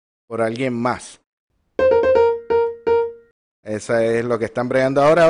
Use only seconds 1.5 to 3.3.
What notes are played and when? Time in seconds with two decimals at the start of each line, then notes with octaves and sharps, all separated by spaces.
1.79 C5
1.91 A#4
2.03 C5
2.15 A#4
2.50 A#4
2.87 A#4